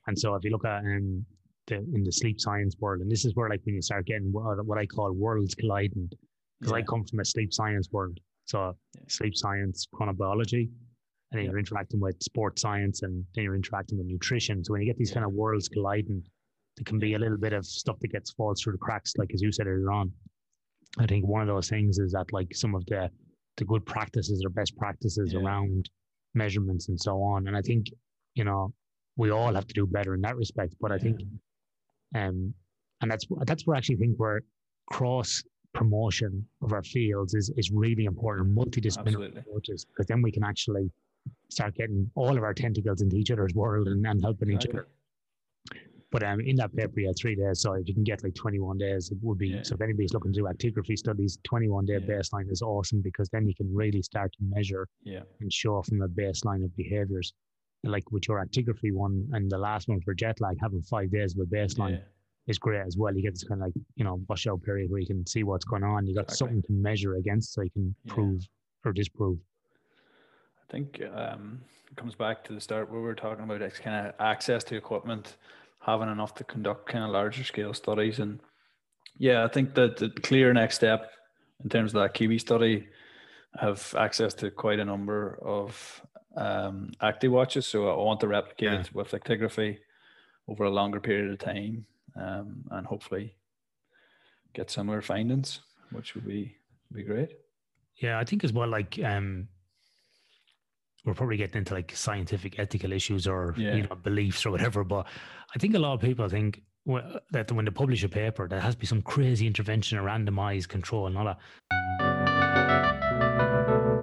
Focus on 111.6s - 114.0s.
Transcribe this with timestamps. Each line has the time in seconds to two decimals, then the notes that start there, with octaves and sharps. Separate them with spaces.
111.71 F#2 F#5
111.99 C#3 F#3 B3 D5
112.27 F#2 D5
112.42 F#5
112.55 C#3 F#3 B3 F#5
112.69 E5
112.84 C#2 D5
113.02 E5
113.11 B2 A3
113.21 D5
113.39 C#2 B4
113.67 B2 A3 A4